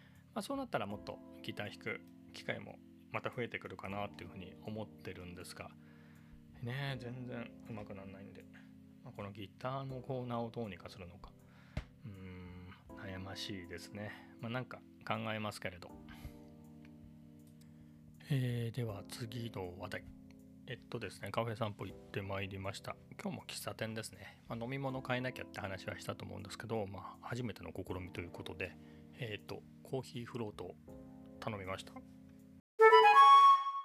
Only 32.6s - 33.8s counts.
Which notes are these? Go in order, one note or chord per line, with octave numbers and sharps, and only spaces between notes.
A4
B5
G#5
C#6